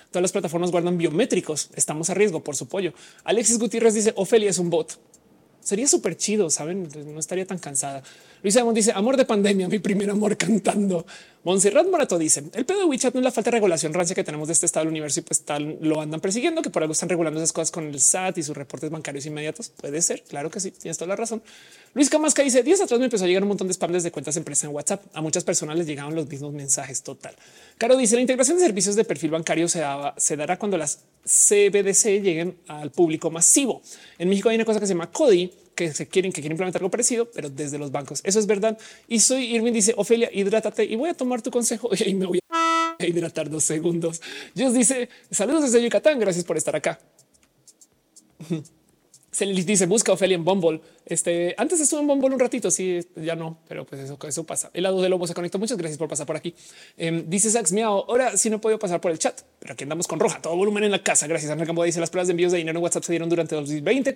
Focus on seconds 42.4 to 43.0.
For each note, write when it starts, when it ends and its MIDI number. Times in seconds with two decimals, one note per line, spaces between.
42.53 42.87 64